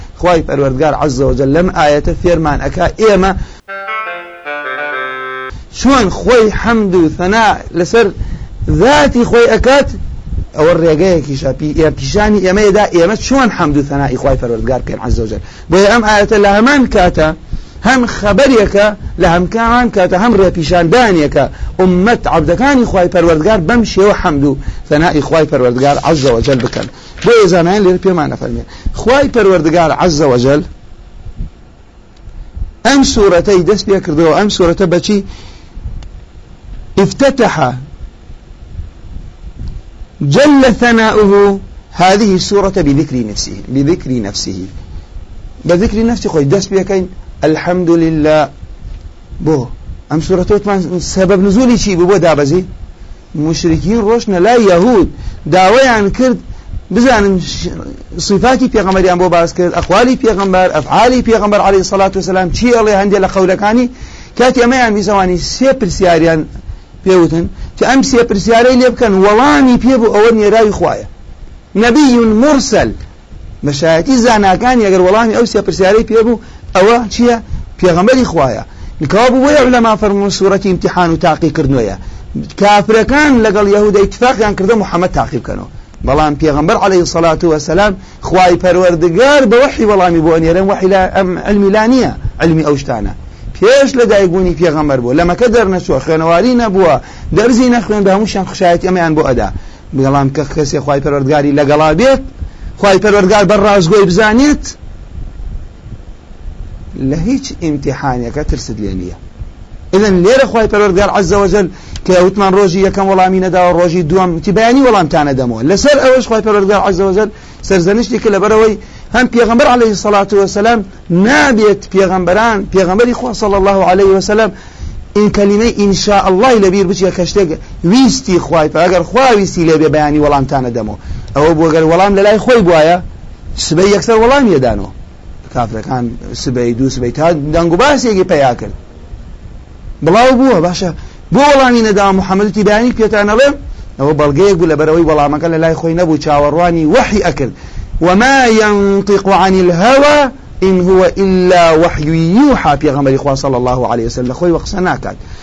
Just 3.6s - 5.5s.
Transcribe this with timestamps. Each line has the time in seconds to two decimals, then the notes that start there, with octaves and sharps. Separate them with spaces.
3.68 G3
3.87 A3
4.07 F3
4.45 D3
4.65 C3
4.78 D3
4.92 C3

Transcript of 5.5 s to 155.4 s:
چۆن خۆی حەمد و ثەنا لەسەر ذاتی خۆی ئەکات ئەوە ڕێگەیەکی شاپی ئێرتیشانی ئێمەدا ئێمە چۆن حەمد و ثەنائی خوای پەروەردگار بکەین عەز وجل بۆیە ئەم ئاەتە لە هەمان کاتە هەم خەبەرێکە لە هەمکان کاتە هەم ڕێپیشاندانێکە ئومەت عەبدەکانی خوای پەروەردگار بەم شێوە حەمد و ثەنائی خوای پەروەردگار عەز وجل بکەن. بۆ ئێزانیان لێرە پێمان نەفەرمێن خوای پەروەردگار عەز وجل ئەم سوورەتەی دەست پێ کردەوە ئەم سوورەتە بەچی؟ افتتح جل ثناؤه هذه السورة بذكر نفسه بذكر نفسه. بذكر نفسه خوي دس بيكين الحمد لله بو أم سورة وتمان سبب نزولي شي؟ بو دابزي مشركين روشنا لا يهود. داويان كرد. بزانن صفاتی پێغەمەریان بۆ باس کرد. ئەخوالی پێغەمبەر ئەفعالی پێغەمبەر عليه الصلاة والسلام. چی ئەڵێ هەندێک لە قەولەکانی کاتی ئەمەیان بیزەوانی سێ پرسیاریان پێوتن کە ئەم سێ پرسیارەی لێ بکەن وەڵامی پێ بوو ئەوە نێراوی خوایە. نەبی مرسل بەشایەتی زاناکانی ئەگەر وەڵامی ئەو سێ پرسیارەی پێ بوو ئەوە چییە؟ پێغەمبەری خوایە. نکاو وەیە لەما فەرمون سوورەتی امتحان و تاقی کردنوەیە کافرەکان لەگەڵ یەهودا اتفاقیان کردە محەممەد تاقی بکەنەوە. بەڵام پێغمبەر عليه الصلاة والسلام خوای پەروەردگار بە وحی وەڵامی بۆ نێرن وحی علمی لا نییە علمی ئەو شتانە. پێش لە دایکبوونی پێغەمەر بوو. لە مەکە دەرنەچوە خوێنەواری نەبووە دەرزی نەخوێن هەمووشیان خشایەت ئەمەیان بۆ ئەدا. بەڵام کە کەسێ خی پەرۆردگاری لەگەڵا بێت خی پەرۆردگار بە ڕازگۆی بزانیت لە هیچ ئیمتحانەکە ترست لێ نییە. إذن لێرە خی پەرۆردگار عزەوەجل کە وتمان ڕۆژی یەکەم وەڵامی نەداوە ڕۆژی دوم تی بەیانی وەڵامتانە دەمەوە. لەسەر ئەوەش خی پەروەردگار عز وجل سەرزەنشتی کە لەبەرەوەی هم پیغمبر عليه الصلاة والسلام نابيت پیغمبران پیغمبر خوا صلى الله عليه وسلم. این کلمه ان شاء الله لبیر بچی کشتێک ویستی خوای ئەگەر خوا ویستی لێ بێ بەیانی وەڵامتانە دەمەوە ئەوە بۆ گەر وەڵام لەلای خۆی بواە سبەی یەکسەر وەڵام یەدانەوە کافرەکان سبەی دوو سبەی تا دەنگ و باسێکی پیا کرد. بڵاو بووە باشە بۆ وەڵامی نەدا محەممەدی بەیانی پێتانەڵێ ئەوە بەڵگەیەک بوو لە بەرەوەی وەڵامەکە لە لای خۆی نەبوو چاوەڕوانی وحی ئەکرد وما ينطق عن الهوى إن هو إلا وحي يوحى غمر إخوة صلى الله عليه وسلم. خوي وقصنا كان